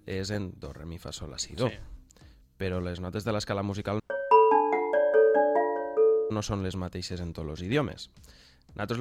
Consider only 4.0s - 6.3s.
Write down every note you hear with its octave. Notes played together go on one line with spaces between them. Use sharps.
C#5
A4 B5
D4 A5
F4 F#5
C#5 D5
A4 C#5
D4 D5
F4 F5
C#5
A4